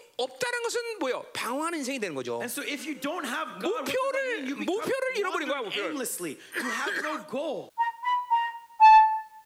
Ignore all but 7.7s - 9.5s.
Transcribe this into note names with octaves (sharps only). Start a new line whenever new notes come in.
A#5
B5
A#5
A5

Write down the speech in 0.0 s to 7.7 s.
없다는 것은 뭐요? 방황하는 인생이 되는 거죠. And so if you don't have God, 목표를- you 목표를 잃어버린 거야, 목표를. aimlessly. You have no goal.